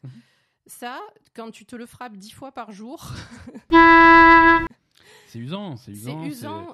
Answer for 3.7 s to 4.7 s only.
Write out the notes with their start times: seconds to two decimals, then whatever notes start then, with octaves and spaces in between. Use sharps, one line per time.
3.71 E4